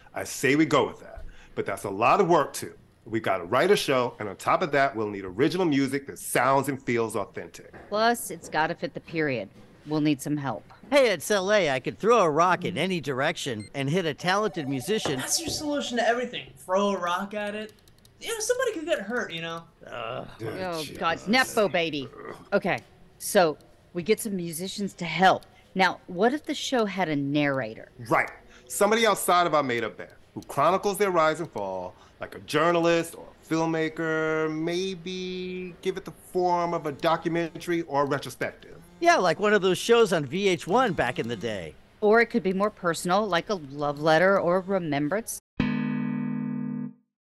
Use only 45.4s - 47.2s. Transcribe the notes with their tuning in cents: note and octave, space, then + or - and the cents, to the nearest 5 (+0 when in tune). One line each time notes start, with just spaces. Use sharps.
D3 +40 G#3 +0 B3 +0